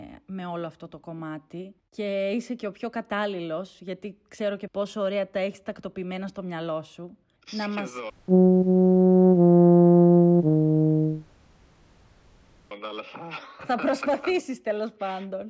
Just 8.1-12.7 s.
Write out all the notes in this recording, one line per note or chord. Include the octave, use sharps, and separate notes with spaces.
F#3
F#3
F3
D#3